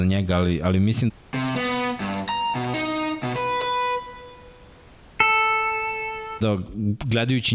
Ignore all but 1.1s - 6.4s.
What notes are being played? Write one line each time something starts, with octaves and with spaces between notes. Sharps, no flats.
C3
B3
G2
A#5
B2
D#4
B2
B4
B4
A4